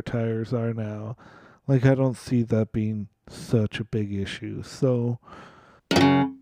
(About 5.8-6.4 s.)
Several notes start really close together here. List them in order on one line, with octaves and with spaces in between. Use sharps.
F#2 A#2 C#3